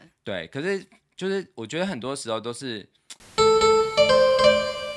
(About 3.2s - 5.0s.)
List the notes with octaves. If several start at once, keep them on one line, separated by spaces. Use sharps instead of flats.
A4
A4
D5
C5
C5
D5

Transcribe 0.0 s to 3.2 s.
对，可是就是我觉得很多时候都是